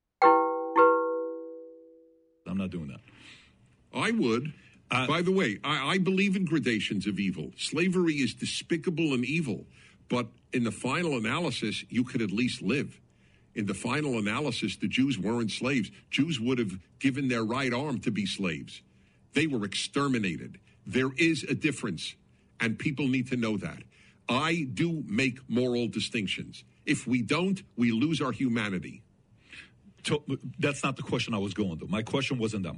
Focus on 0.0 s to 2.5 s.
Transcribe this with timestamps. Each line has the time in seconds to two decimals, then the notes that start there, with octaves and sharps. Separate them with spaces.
0.22 E4 G4 B4 G5
0.76 E4 G4 B4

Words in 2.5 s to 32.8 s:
I'm not doing that. I would. Uh, By the way, I, I believe in gradations of evil. Slavery is despicable and evil, but in the final analysis, you could at least live. In the final analysis, the Jews weren't slaves. Jews would have given their right arm to be slaves. They were exterminated. There is a difference, and people need to know that. I do make moral distinctions. If we don't, we lose our humanity. So, that's not the question I was going to. My question wasn't that.